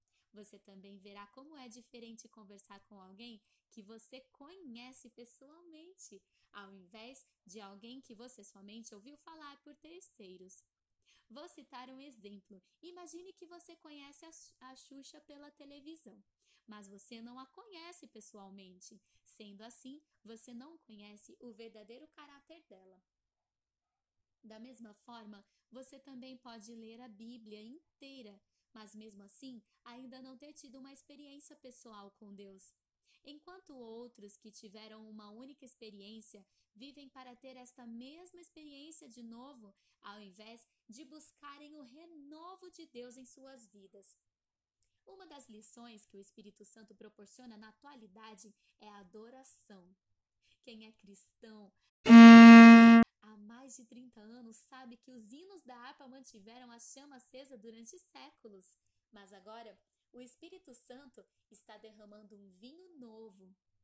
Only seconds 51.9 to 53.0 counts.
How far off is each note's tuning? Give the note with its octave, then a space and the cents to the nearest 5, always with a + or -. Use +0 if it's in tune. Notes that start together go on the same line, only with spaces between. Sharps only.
A#3 -20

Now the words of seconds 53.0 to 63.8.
há mais de 30 anos sabe que os hinos da harpa mantiveram a chama acesa durante séculos, mas agora o Espírito Santo está derramando um vinho novo